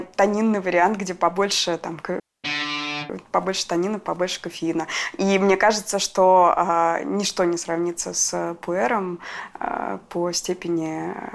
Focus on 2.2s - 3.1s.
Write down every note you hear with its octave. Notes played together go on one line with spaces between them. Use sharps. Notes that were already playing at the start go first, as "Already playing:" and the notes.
D3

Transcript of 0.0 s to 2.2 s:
тонинный вариант, где побольше, там,